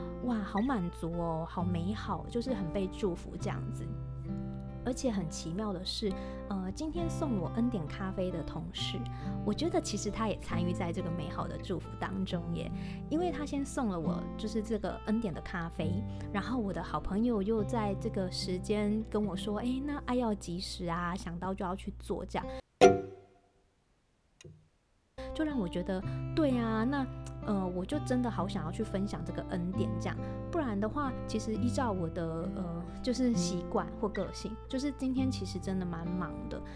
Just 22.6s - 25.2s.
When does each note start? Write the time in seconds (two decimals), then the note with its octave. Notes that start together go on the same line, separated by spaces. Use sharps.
22.82 G2 F#4 F5 D6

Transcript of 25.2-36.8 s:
就让我觉得，对啊，那。呃，我就真的好想要去分享这个恩典，这样，不然的话，其实依照我的呃，就是习惯或个性，就是今天其实真的蛮忙的，